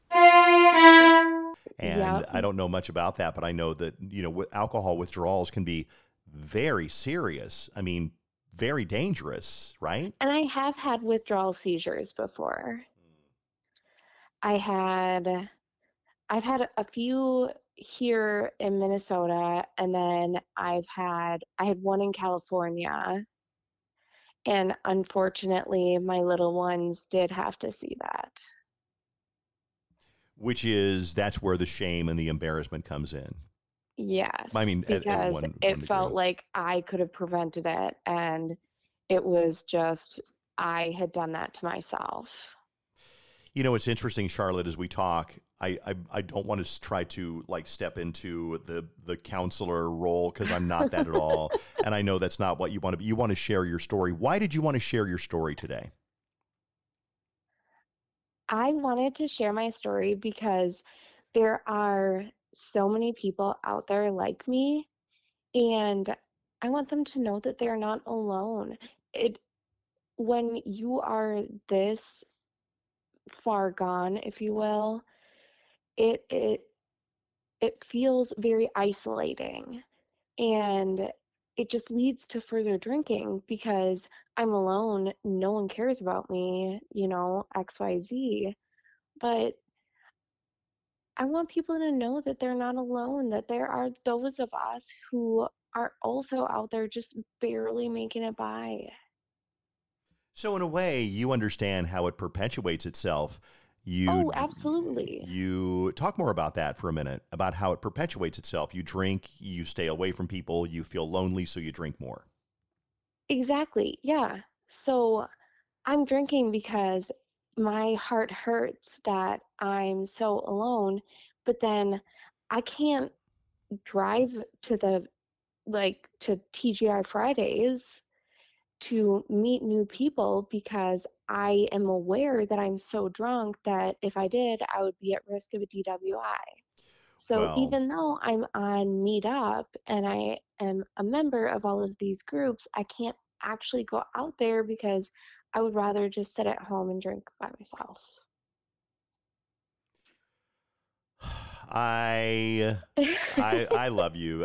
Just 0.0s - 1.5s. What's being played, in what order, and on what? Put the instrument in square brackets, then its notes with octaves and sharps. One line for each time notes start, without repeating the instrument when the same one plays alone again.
[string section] F4
E4